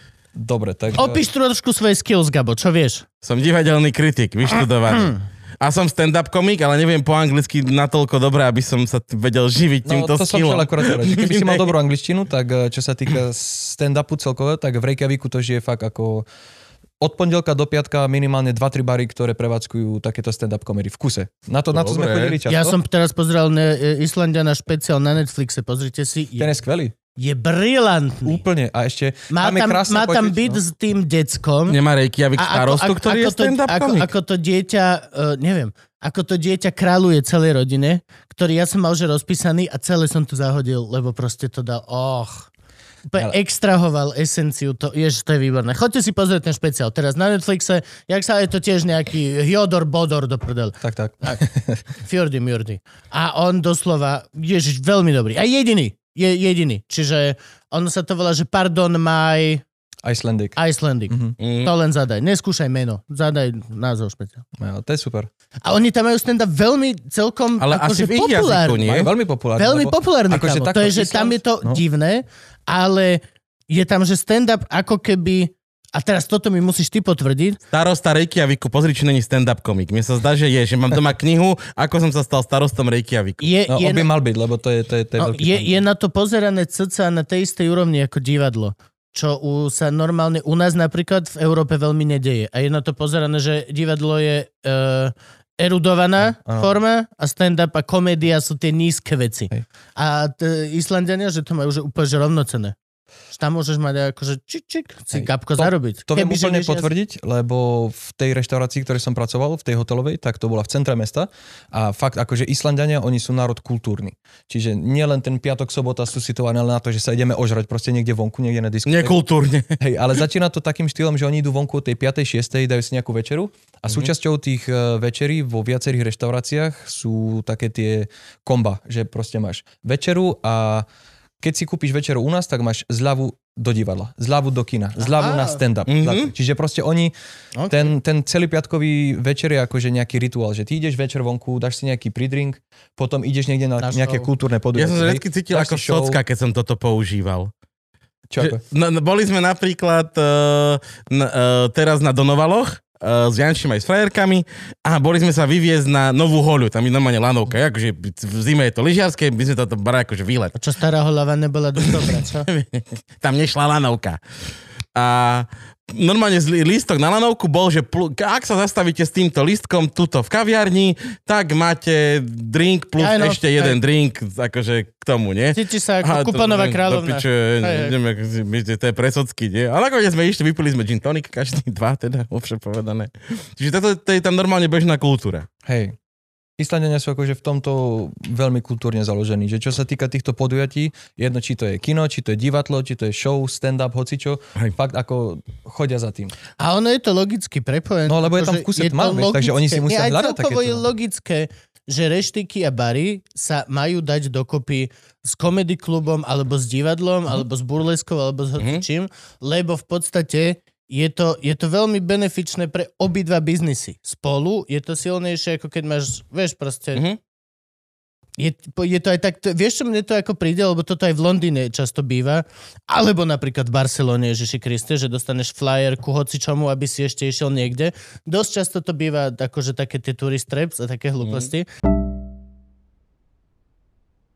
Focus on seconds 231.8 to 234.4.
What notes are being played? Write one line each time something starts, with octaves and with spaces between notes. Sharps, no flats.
B1 G3 D4 E5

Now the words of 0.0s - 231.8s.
Dobre, tak... Opíš trošku svoje skills, Gabo, čo vieš? Som divadelný kritik, vyštudovaný. A som stand-up komik, ale neviem po anglicky natoľko dobre, aby som sa t- vedel živiť No, týmto to som chcel skillom. akorát povedať. že Keby si mal dobrú angličtinu, tak eh, čo sa týka stand-upu celkovo, tak v Reykjaviku to žije fakt ako od pondelka do piatka minimálne 2-3 bary, ktoré prevádzkujú takéto stand-up komedy v kuse. Na to, na to sme Dobre. chodili často. Ja som teraz pozeral ne, e, Islandiana špeciál na Netflixe, pozrite si. Ten je skvelý. Je brilantný. Úplne. A ešte Má tam tam, má tam byt no. s tým deckom. Nemá Reykjavik starostu, ktorý je to, stand-up ako, ako to dieťa, uh, neviem, ako to dieťa kráľuje celej rodine, ktorý ja som mal že rozpísaný a celé som to zahodil, lebo proste to dal, och. Úplne Ale- extrahoval esenciu, to, jež, to je výborné. Choďte si pozrieť ten špeciál teraz na Netflixe, jak sa je to tiež nejaký Hyodor Bodor do prdel. Tak, tak. Fjordy Mjordy. A on doslova, ježiš, veľmi dobrý. A jediný. Je jediný. Čiže ono sa to volá, že pardon my Icelandic. Icelandic. Mhm. Mm. To len zadaj. Neskúšaj meno. Zadaj názov špeciál. No, to je super. A oni tam majú stand-up veľmi celkom Ale akože asi v ich jazyku, nie? Veľmi populárny. Veľmi lebo populárny, akože To je, že Island- tam je to no. divné, ale je tam, že stand-up ako keby... A teraz toto mi musíš ty potvrdiť. Starosta Reykjaviku, pozri, či není stand-up komik. Mne sa zdá, že je, že mám doma knihu, ako som sa stal starostom Reykjaviku. Je, No, je, by mal byť, lebo to je, to je, to je no, je, je na to pozerané cca na tej istej úrovni ako divadlo čo u, sa normálne u nás napríklad v Európe veľmi nedeje. A je na to pozerané, že divadlo je uh, erudovaná Áno. forma a stand-up a komédia sú tie nízke veci. Hej. A t- Islandiania, že to majú že úplne že rovnocené. Tam môžeš mať akože čik, čik, si kapko To- zarobiť. To viem úplne vieš potvrdiť, lebo v tej reštaurácii, ktorej som pracoval, v tej hotelovej, tak to bola v centre mesta a fakt akože Islandiania, oni sú národ kultúrny. Čiže nielen ten piatok, sobota sú situované na to, že sa ideme ožrať proste niekde vonku, niekde na diskotéku. Nekultúrne. Hej, ale začína to takým štýlom, že oni idú vonku od tej 5. 6. dajú si nejakú večeru a súčasťou tých eh, večerí vo viacerých reštauráciách sú také tie komba, že proste máš večeru a keď si kúpiš večeru u nás, tak máš zľavu do divadla, zľavu do kina, zľavu Aha. na stand-up. Mhm. zľavu. Čiže proste oni, Ok. ten, ten celý piatkový večer je akože nejaký rituál, že ty ideš večer vonku, dáš si nejaký pridrink, potom ideš niekde na, Na nejaké show. kultúrne Ja podujatie. som sa vždy cítil ako socka, keď som toto používal. Čo Že, ako? no, no, boli sme napríklad uh, na, uh, teraz na Donovaloch uh, s Jančím aj s frajerkami a boli sme sa vyviezť na Novú hoľu, tam je normálne lanovka, akože v zime je to lyžiarske, my sme to brali akože výlet. A čo stará hlava nebola dosť dobrá, čo? tam nešla lanovka. A normálne lístok na lanovku bol, že pl- ak sa zastavíte s týmto lístkom tuto v kaviarni, tak máte drink plus Aj no, ešte jeden drink akože k tomu, nie? Cítiš sa Aha, ako to- kuponová to- kráľovna. Do piče, to je presocky, nie? Ale nakoniec sme išli, vypili sme gin tonic, každý dva, teda, ovšem povedané. Čiže toto to je tam normálne bežná kultúra. Hej. Islandania sú akože v tomto veľmi kultúrne založení, že čo sa týka týchto podujatí, jedno či to je kino, či to je divadlo, či to je show, stand-up, hocičo, Hej. fakt ako chodia za tým. A ono je to logicky prepojené. No, lebo je tam akože v kuse je to tma, vieš, takže oni si musia Nie, hľadať takéto. je logické, že reštiky a bary sa majú dať dokopy s komedy klubom, alebo s divadlom, Mhm. alebo s burleskou, alebo s hocičím, lebo v podstate je to, je to veľmi benefičné pre obidva biznisy. Spolu je to silnejšie, ako keď máš, vieš, proste... Mhm. Je, je to aj tak, to, vieš čo mne to ako príde, lebo toto aj v Londýne často býva, alebo napríklad v Barcelone, Ježiši Kriste, že dostaneš flyer ku hocičomu, aby si ešte išiel niekde. Dosť často to býva akože také tie tourist traps a také hlúposti,